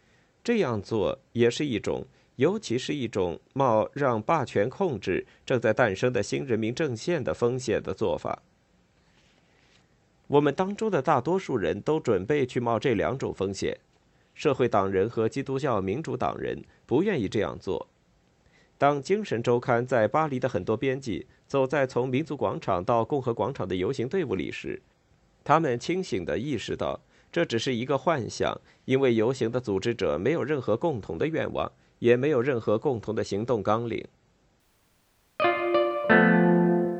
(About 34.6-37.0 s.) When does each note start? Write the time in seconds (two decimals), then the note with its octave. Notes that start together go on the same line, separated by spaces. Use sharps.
35.40 F4 D5 D#5
35.74 D5
36.10 F3 A3 B3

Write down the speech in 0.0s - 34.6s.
这样做也是一种，尤其是一种冒让霸权控制正在诞生的新人民阵线的风险的做法。我们当中的大多数人都准备去冒这两种风险，社会党人和基督教民主党人不愿意这样做。当《精神周刊》在巴黎的很多编辑走在从民族广场到共和广场的游行队伍里时，他们清醒地意识到这只是一个幻想，因为游行的组织者没有任何共同的愿望，也没有任何共同的行动纲领。